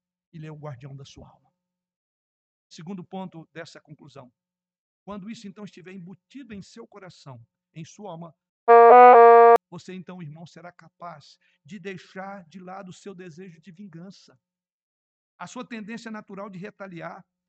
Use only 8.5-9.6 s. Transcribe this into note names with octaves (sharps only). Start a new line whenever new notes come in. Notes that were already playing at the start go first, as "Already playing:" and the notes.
A#3
B3
A#3